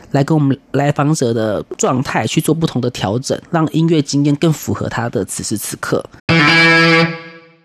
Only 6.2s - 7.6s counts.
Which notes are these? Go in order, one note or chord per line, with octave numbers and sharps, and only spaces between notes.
E3
D3
E3